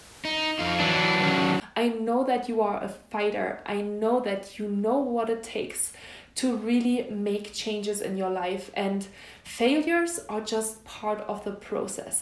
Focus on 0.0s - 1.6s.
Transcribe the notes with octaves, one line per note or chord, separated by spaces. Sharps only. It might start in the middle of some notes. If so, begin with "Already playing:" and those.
D#4
F2 F4
E3 F#3 D4
D#3 C#4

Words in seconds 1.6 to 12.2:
I know that you are a fighter. I know that you know what it takes to really make changes in your life. And failures are just part of the process.